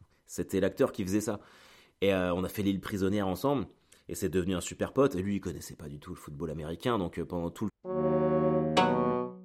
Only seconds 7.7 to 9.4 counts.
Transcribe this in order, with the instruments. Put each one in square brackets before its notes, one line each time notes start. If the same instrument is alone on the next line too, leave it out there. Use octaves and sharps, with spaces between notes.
[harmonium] D#2 [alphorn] F#3
[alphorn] B2 [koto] F#3 C#5 F#5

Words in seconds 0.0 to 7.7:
C'était l'acteur qui faisait ça. Et euh, on a fait L'île prisonnière ensemble et c'est devenu un super pote. Et lui, il connaissait pas du tout le football américain, donc euh, pendant tout le